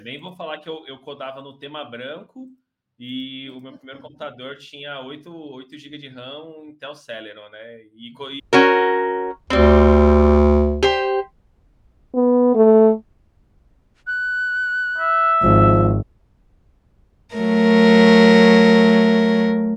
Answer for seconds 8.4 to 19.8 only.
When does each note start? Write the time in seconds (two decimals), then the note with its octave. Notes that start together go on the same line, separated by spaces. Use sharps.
8.53 C#4 F#4 A#4
9.50 D2 G3 C4
10.83 G4 C5
12.14 B3
12.55 A3
14.07 F#6
14.98 E5
15.43 G#1 F3
17.35 F#3 A3 A#4